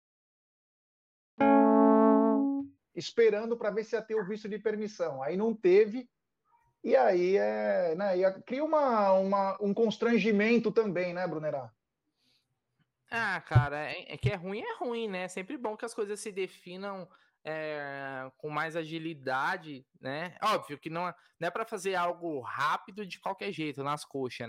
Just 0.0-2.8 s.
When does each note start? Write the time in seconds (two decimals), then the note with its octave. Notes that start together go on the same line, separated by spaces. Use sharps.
1.41 A3 C#4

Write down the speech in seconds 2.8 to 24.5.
esperando para ver se ia ter o visto de permissão. Aí não teve, e aí é, né, cria uma, uma, um constrangimento também, né, Brunerá? Ah, cara, é, é, que é ruim, é ruim, né? É sempre bom que as coisas se definam é, com mais agilidade, né? Óbvio que não, é, não é para fazer algo rápido de qualquer jeito, nas coxas,